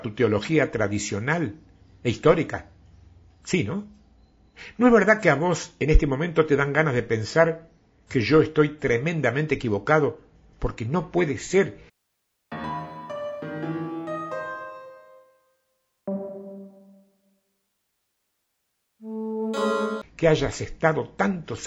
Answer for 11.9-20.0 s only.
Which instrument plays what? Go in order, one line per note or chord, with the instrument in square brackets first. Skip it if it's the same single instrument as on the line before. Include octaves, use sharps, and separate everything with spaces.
[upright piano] D#2
B5
D5
D#3
E3
D#5
C5
[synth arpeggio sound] G3
[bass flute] A3
[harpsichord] G#3 C#4